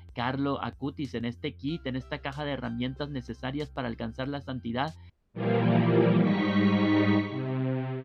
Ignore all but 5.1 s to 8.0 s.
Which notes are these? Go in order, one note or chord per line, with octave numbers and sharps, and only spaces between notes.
A#2 E3 F3 G3 A#3
G#2 G3 D#4 C#6 B6
C3